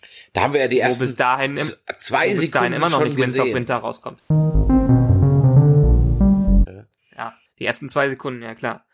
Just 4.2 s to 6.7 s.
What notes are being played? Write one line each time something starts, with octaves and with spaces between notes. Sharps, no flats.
D#3
G#1
C4
B2
F#2
C#3
C3
D3
A#1
G3
F#1